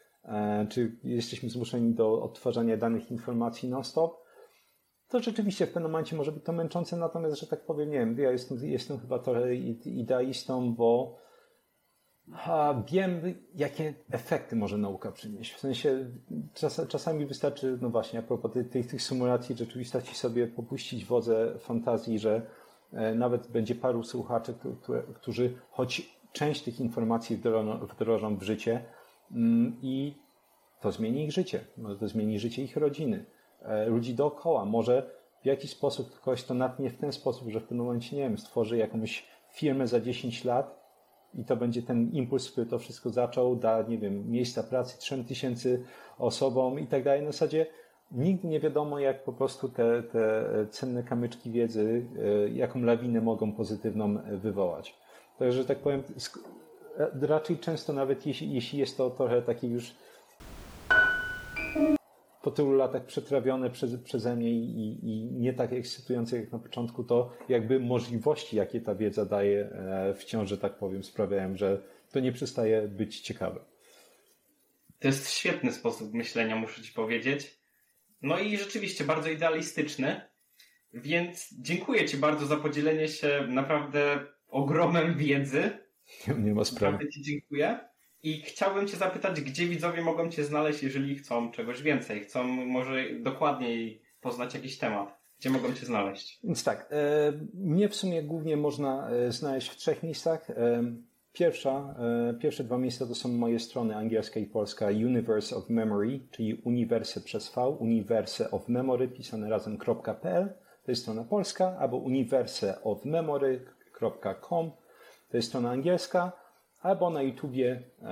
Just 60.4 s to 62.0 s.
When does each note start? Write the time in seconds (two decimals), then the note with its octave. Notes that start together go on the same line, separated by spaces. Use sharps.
60.91 F#6
61.56 D7 D#7
61.75 D4 D#4